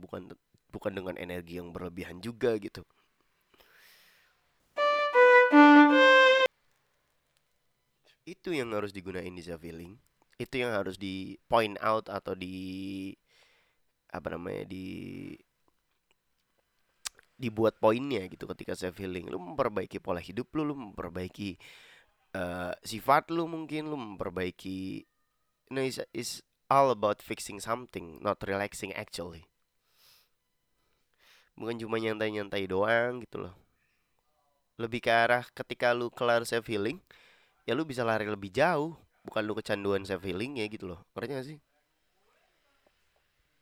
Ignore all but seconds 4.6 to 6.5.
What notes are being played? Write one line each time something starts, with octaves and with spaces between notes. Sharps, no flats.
D5
B4
D4
C5